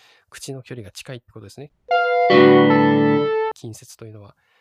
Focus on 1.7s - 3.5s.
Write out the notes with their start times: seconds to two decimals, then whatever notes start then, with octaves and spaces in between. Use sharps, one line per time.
1.91 B4 F5
2.30 A2 D3 G3 F#4
2.70 A4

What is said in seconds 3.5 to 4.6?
近接というのは。